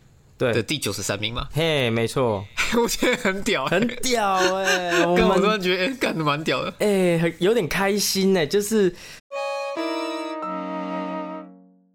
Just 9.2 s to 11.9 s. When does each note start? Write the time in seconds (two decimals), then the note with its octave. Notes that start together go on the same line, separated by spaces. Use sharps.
9.32 C#5 D#5 G#5
9.77 D#4 E4 A#4 D5 E6
10.42 F#3 A#3 C#4 E6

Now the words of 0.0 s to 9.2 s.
对的第九十三名嘛？嘿，没错。我觉得很屌，很屌 哎、我突然觉得，哎，干的蛮屌的。哎、很有点开心哎、就是